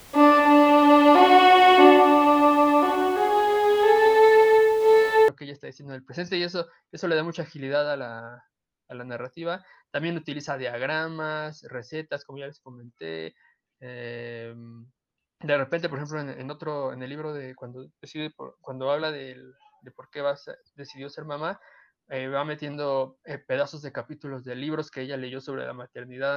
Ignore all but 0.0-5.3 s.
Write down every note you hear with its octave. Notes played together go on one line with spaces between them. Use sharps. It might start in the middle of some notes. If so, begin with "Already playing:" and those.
D4
D4
F#4
D4
F#4
G#4
A4
A4